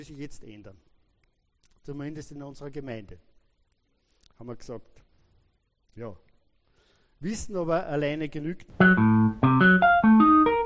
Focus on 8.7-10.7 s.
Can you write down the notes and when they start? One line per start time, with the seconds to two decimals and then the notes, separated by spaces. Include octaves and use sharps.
8.80 F#3
8.97 A2
9.43 C3
9.61 F#3
9.82 F5
10.04 A3
10.20 D#4
10.46 A#4